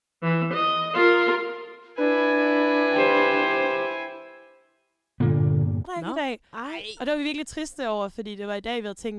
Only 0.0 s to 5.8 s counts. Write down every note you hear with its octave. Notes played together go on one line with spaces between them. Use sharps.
E3
D#5
F4 A#4
D4 E4 B4 G#5
G4 C5
G2 A#2 D3 A#3 B3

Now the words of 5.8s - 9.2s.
der ikke Nå. i dag. Ej. Og det var vi virkelig triste over, fordi det var i dag, vi havde tænkt,